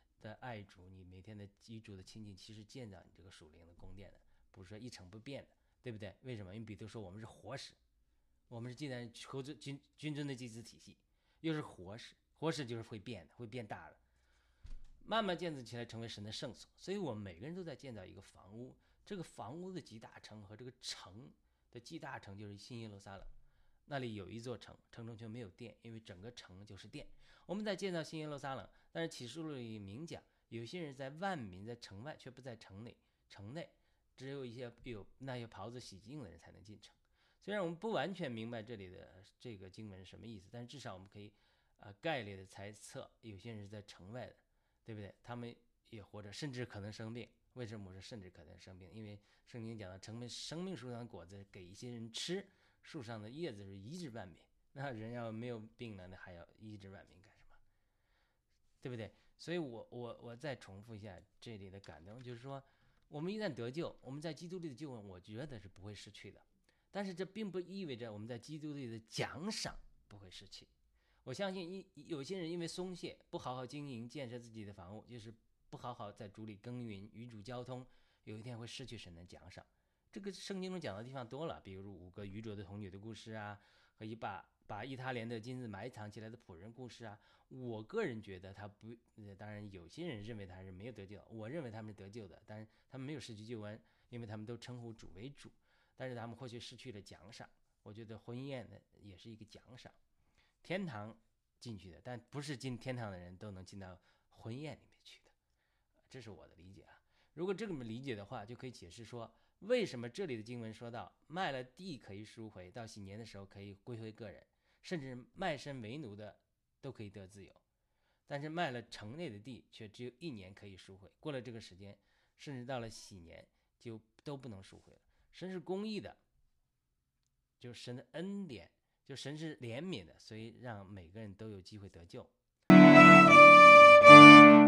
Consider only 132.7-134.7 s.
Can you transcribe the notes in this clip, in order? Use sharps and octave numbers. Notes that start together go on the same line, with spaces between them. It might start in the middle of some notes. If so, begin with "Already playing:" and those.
Already playing: D3 F#3 B3 E4
E5
D5
D3 A3 D4 D5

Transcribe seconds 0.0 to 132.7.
的爱主，你每天的居住的亲近，其实建造你这个属灵的宫殿的。不是说一成不变的，对不对？为什么？因为彼得说我们是活石，我们是既然合尊君君尊的祭祀体系，又是活石，活石就是会变的，会变大的，慢慢建造起来成为神的圣所。所以我们每个人都在建造一个房屋，这个房屋的极大城和这个城的极大城就是新耶路撒冷，那里有一座城，城中却没有殿，因为整个城就是殿。我们在建造新耶路撒冷，但是启示录里明讲，有些人在万民在城外，却不在城内，城内只有一些有那些袍子洗净的人才能进城。虽然我们不完全明白这里的这个经文是什么意思，但是至少我们可以啊概略的猜测，有些人是在城外的，对不对？他们也活着，甚至可能生病。为什么我说甚至可能生病？因为圣经讲到，成为生命树上的果子给一些人吃，树上的叶子是医治万民。那人要没有病了，那还要医治万民干什么？对不对？所以我我我再重复一下这里的感动，就是说，我们一旦得救，我们在基督里的救恩，我觉得是不会失去的。但是这并不意味着我们在基督里的奖赏不会失去。我相信一有些人因为松懈，不好好经营建设自己的房屋，就是不好好在主里耕耘与主交通，有一天会失去神的奖赏。这个圣经中讲的地方多了，比如五个愚拙的童女的故事啊，和一把把伊塔莲的金子埋藏起来的仆人故事啊。我个人觉得他不，当然有些人认为他是没有得救，我认为他们是得救的，但是他们没有失去救恩，因为他们都称呼主为主。但是他们或许失去了奖赏，我觉得婚宴呢也是一个奖赏，天堂进去的，但不是进天堂的人都能进到婚宴里面去的，这是我的理解啊。如果这么理解的话，就可以解释说，为什么这里的经文说到卖了地可以赎回，到喜年的时候可以归回个人，甚至卖身为奴的都可以得自由，但是卖了城内的地却只有一年可以赎回，过了这个时间，甚至到了喜年就都不能赎回了。神是公义的，就神的恩典，就神是怜悯的，所以让每个人都有机会得救。